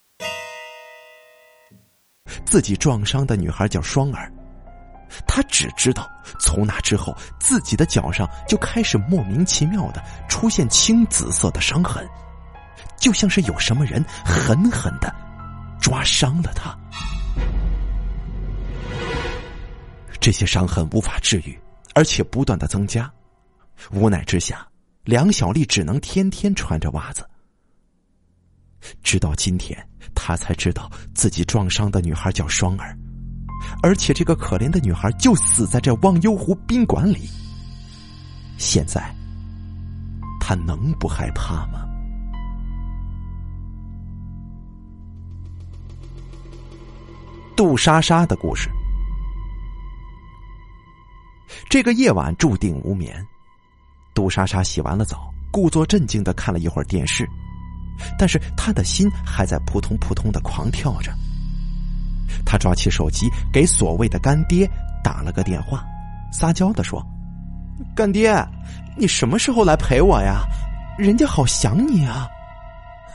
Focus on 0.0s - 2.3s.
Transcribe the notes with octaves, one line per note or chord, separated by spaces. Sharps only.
B4 D#5 E5 A#5 C6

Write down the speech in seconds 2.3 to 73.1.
自己撞伤的女孩叫双儿，她只知道从那之后，自己的脚上就开始莫名其妙的出现青紫色的伤痕，就像是有什么人狠狠的抓伤了她。这些伤痕无法治愈，而且不断的增加。无奈之下，梁小丽只能天天穿着袜子。直到今天，她才知道自己撞伤的女孩叫双儿，而且这个可怜的女孩就死在这忘忧湖宾馆里。现在，她能不害怕吗？杜莎莎的故事。这个夜晚注定无眠。杜莎莎洗完了澡，故作镇静的看了一会儿电视，但是她的心还在扑通扑通的狂跳着。她抓起手机，给所谓的干爹打了个电话，撒娇的说：“干爹，你什么时候来陪我呀？人家好想你啊！”